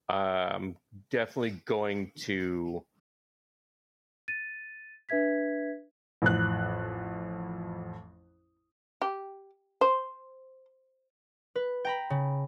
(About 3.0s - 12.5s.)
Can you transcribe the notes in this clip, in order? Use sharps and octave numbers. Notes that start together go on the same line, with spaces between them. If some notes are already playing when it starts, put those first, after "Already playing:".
A6 D#7
D4 B4 E5 G#6 B6
A1 F2 F#6
G4
C5
B4
G5 A#5 B5
C#3